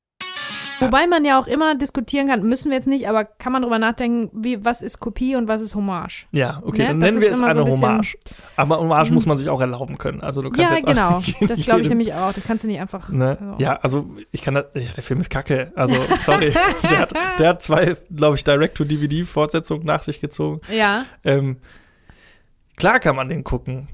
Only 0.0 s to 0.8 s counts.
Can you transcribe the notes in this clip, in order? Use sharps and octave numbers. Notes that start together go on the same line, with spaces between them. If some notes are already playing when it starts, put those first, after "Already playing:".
F#4
C#4 D5
G#3 C#4
C#4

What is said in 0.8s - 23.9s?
Wobei man ja auch immer diskutieren kann, müssen wir jetzt nicht, aber kann man drüber nachdenken, wie, was ist Kopie und was ist Hommage? Ja, okay, Ne, dann das nennen wir es immer so eine ein Mhm. Hommage. Aber Hommage muss man sich auch erlauben können. Also du kannst Ja, jetzt genau. Das glaube ich nämlich auch. Das kannst du nicht einfach. Ne? so. Ja, also ich kann das, ja, der Film ist kacke. Also, sorry. der, hat, der hat zwei, glaube ich, Direct-to-DVD-Fortsetzungen nach sich gezogen. Ja. Ähm, klar kann man den gucken.